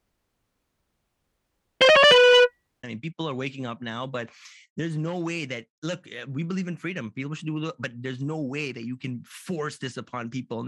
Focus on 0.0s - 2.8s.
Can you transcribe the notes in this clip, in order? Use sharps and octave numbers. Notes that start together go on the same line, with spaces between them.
C5
D#5
C#5
D5
B4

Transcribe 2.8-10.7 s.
I mean people are waking up now but there's no way that look uh, we believe in freedom. People should do but there's no way that you can force this upon people and